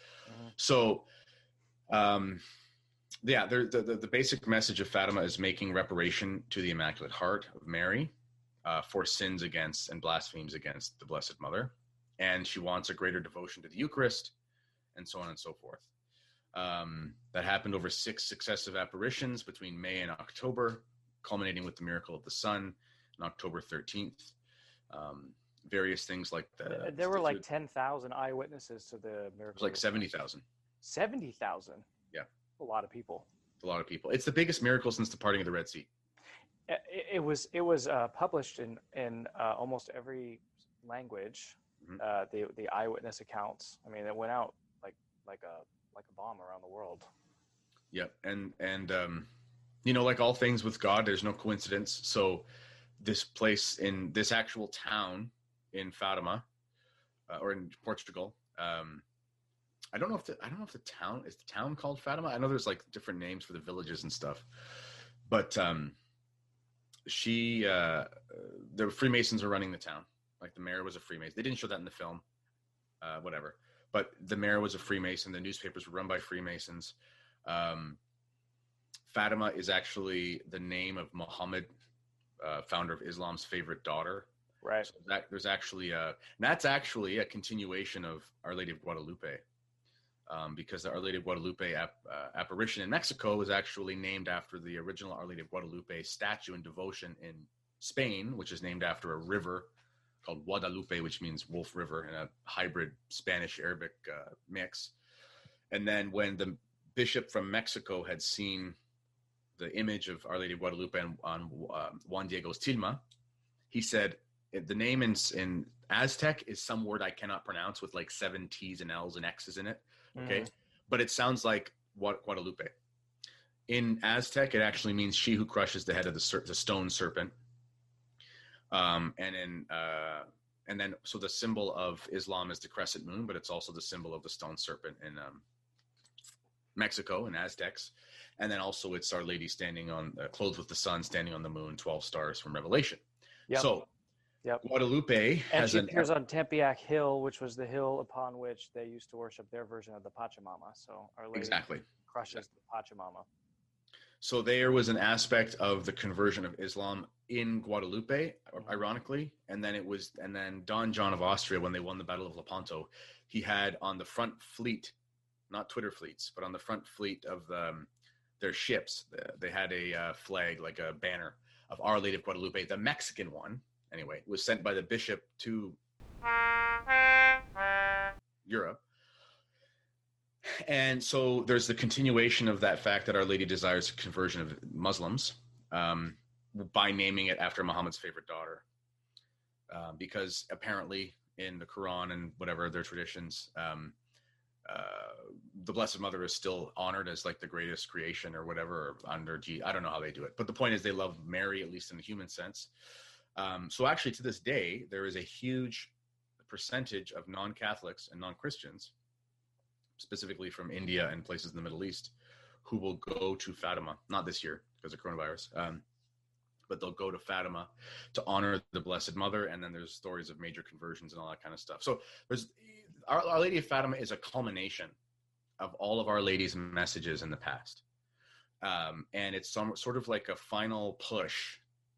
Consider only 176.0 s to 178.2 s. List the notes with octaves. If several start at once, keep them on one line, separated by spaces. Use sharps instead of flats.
A#3
C4
G3